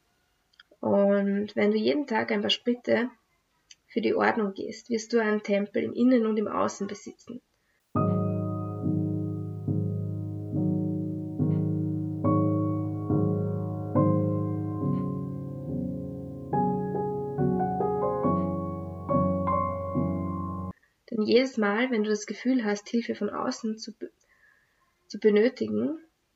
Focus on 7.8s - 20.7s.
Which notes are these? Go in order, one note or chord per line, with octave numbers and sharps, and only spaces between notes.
G#2 D#3 F#3 D#5 D#6
G#2 D#3 F#3
G#2 D#3 F#3
G#2 D#3 F#3
G#2 D#3 F#3
G#2 D#3 F#3 C#5 C#6
G#2 D#3 F#3
G#2 D#3 F#3 C5 C6
E2 C#3 F#3
E2 C#3 F#3
E2 C#3 F#3 G#4 G#5
G#4 G#5
E2 C#3 F#3 F#4 F#5
F#4 F#5
G#4 G#5
C5 C6
F#2 E3 C#5 C#6
F#2 E3 C#5 C#6
C6
C#5 C#6
F#2 E3